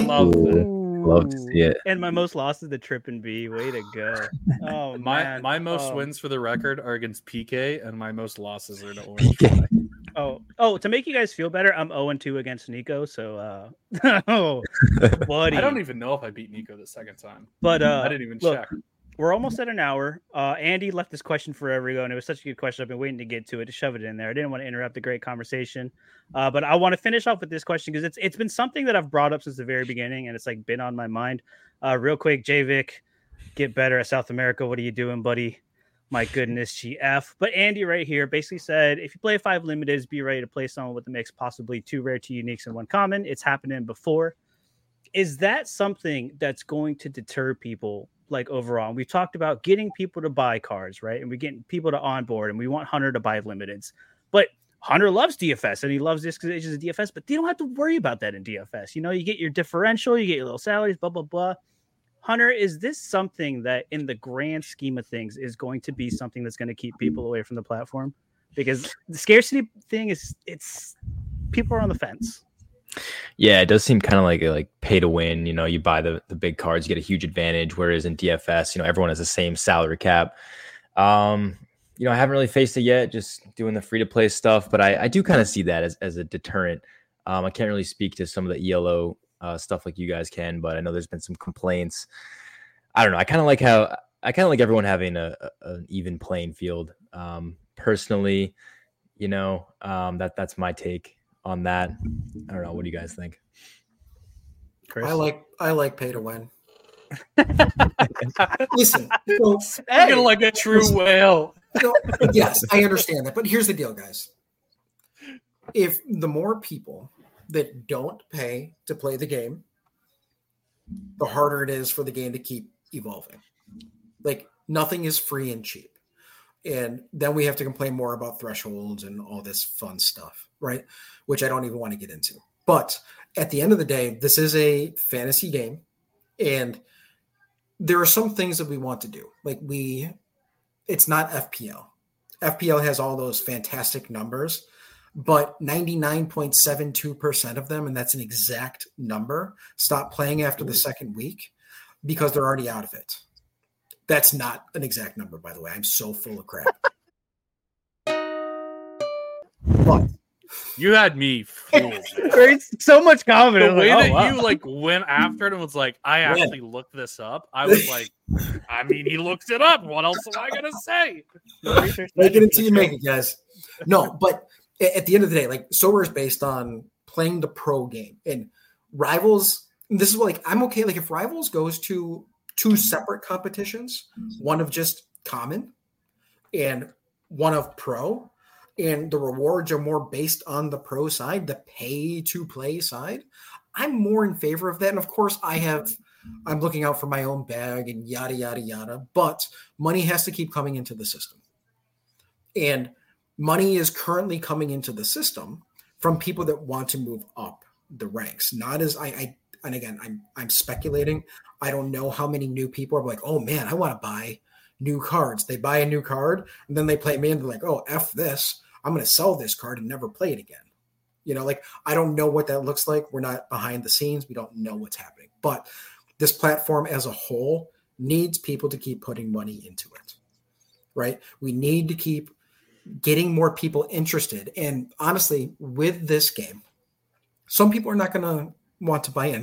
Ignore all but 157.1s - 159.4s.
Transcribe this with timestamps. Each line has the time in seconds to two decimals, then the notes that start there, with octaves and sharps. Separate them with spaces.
158.07 D#4 F#4 D#5
159.00 D5